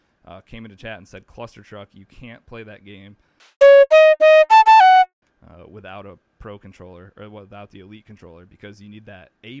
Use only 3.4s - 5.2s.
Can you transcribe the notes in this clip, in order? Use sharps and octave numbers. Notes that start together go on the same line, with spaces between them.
C#5
D#5
D#5
A5
A5
F#5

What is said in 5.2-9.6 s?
uh, without a pro controller or without the elite controller because you need that A